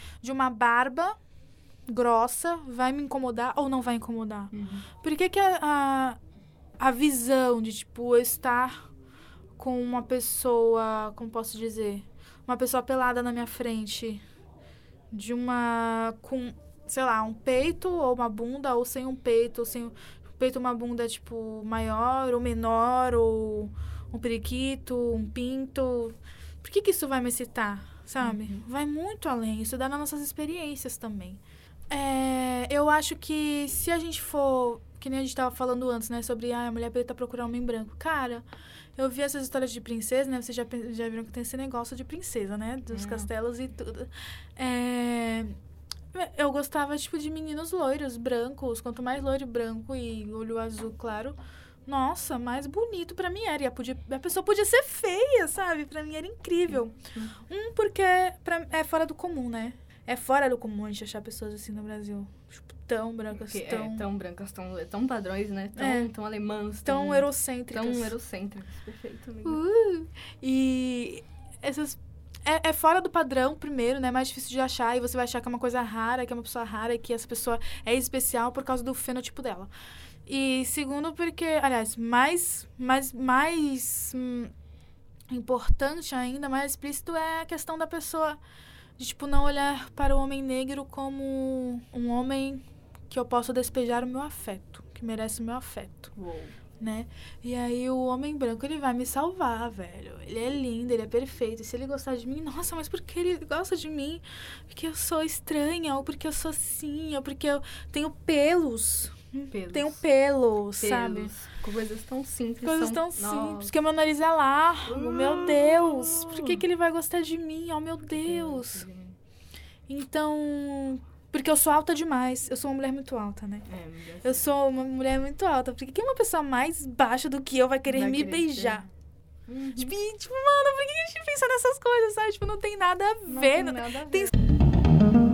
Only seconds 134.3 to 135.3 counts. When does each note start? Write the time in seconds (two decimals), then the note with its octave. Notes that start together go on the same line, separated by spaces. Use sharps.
134.34 D#1
134.49 D2
134.60 C#2
134.73 A1
134.85 D#2
135.00 G#3
135.14 A#3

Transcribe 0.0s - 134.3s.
de uma barba grossa vai me incomodar ou não vai incomodar? Por que, que a, a, a visão de, tipo, eu estar com uma pessoa, como posso dizer? Uma pessoa pelada na minha frente, de uma. com, sei lá, um peito ou uma bunda, ou sem um peito, ou sem um peito, uma bunda, tipo, maior ou menor, ou um periquito, um pinto. Por que, que isso vai me excitar, sabe? Vai muito além. Isso dá nas nossas experiências também. É, eu acho que se a gente for. Que nem a gente tava falando antes, né? Sobre ah, a mulher preta procurar um homem branco. Cara, eu vi essas histórias de princesa, né? Vocês já, já viram que tem esse negócio de princesa, né? Dos Hum. castelos e tudo. É, eu gostava, tipo, de meninos loiros, brancos. Quanto mais loiro branco e olho azul claro, nossa, mais bonito pra mim era. E a, podia- a pessoa podia ser feia, sabe? Pra mim era incrível. Um, porque pra- é fora do comum, né? É fora do comum a gente achar pessoas assim no Brasil. Tipo, tão brancas, Porque tão, é tão brancas, tão, tão padrões, né? Tão, É. tão alemãs. tão tão eurocêntricas. Tão eurocêntricas. Perfeito, amiga. Uh, e essas. É, é fora do padrão, primeiro, né? É mais difícil de achar. E você vai achar que é uma coisa rara, que é uma pessoa rara e que essa pessoa é especial por causa do fenotipo dela. E segundo, porque, aliás, mais, mais, mais hum, importante ainda, mais explícito é a questão da pessoa de, tipo, não olhar para o homem negro como um homem que eu posso despejar o meu afeto, que merece o meu afeto Uou. né? E aí o homem branco, ele vai me salvar, velho. Ele é lindo, ele é perfeito. E se ele gostar de mim, nossa, mas por que ele gosta de mim? Porque eu sou estranha, ou porque eu sou assim, ou porque eu tenho pelos. Pelos. Tenho pelos, sabe? Pelos. Coisas tão simples. Coisas são- tão Nossa. simples. Que o meu nariz é largo, meu Deus. Por que, que ele vai gostar de mim? Oh, meu Deus. Então. Porque eu sou alta demais. Eu sou uma mulher muito alta, né? É. Eu sou uma mulher muito alta. Por que que uma pessoa mais baixa do que eu vai querer Vai me querer beijar? Uhum. Tipo, e, tipo, mano, por que a gente pensa nessas coisas, sabe? Tipo, não tem nada a Não ver. tem não- nada a Tem ver.